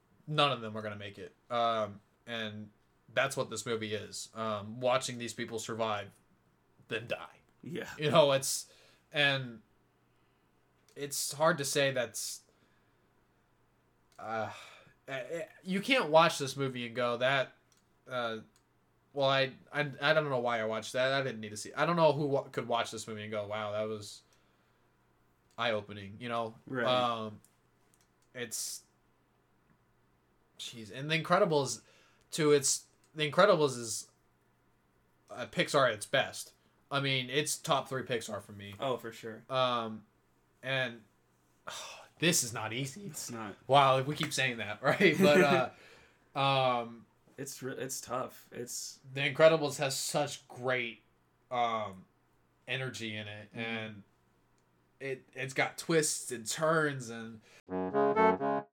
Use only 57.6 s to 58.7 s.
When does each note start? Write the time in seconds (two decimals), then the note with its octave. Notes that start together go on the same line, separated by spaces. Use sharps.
57.69 F#2
57.92 C#3 G#3
58.15 F#2 A3 A4
58.39 C#3 G#3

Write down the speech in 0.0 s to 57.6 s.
none of them are gonna make it. Um, and that's what this movie is. Um, watching these people survive, then die. Yeah. You know, it's and it's hard to say that's. Uh, eh, you can't watch this movie and go that. Uh, well, I, I I don't know why I watched that. I didn't need to see. I don't know who wa- could watch this movie and go, "Wow, that was eye opening." You know, Right. um, it's. Jeez, and The Incredibles, to its The Incredibles is uh, Pixar at its best. I mean, it's top three Pixar for me. Oh, for sure. Um, and this is not easy. It's not. Wow, we keep saying that, right? But uh, um, It's re- it's tough. It's The Incredibles has such great um, energy in it, and it it's got twists and turns, and